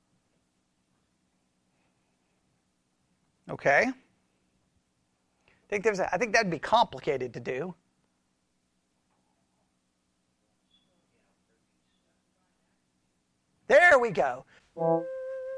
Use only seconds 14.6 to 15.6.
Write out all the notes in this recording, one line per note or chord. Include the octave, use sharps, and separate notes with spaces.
E3 C5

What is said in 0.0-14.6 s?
Okay. I think, there's a, I think that'd be complicated to do. There we go.